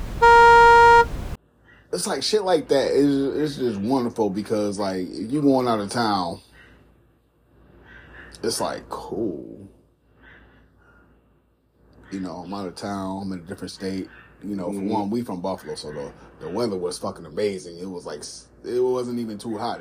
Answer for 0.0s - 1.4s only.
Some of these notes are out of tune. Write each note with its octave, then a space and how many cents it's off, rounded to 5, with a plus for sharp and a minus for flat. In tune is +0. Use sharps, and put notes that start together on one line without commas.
A#4 +10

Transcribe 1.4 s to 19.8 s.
it's like shit like that. It's, it's just wonderful because like if you going out of town, it's like cool. You know, I'm out of town. I'm in a different state. You know, for Mhm. one, we from Buffalo, so the the weather was fucking amazing. It was like it wasn't even too hot.